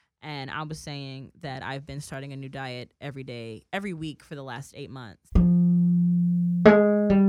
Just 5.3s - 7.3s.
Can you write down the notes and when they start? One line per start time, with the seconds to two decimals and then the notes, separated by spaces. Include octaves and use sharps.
5.35 F3
6.65 G#3
7.10 G3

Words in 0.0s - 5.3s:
And I was saying that I've been starting a new diet every day, every week for the last eight months.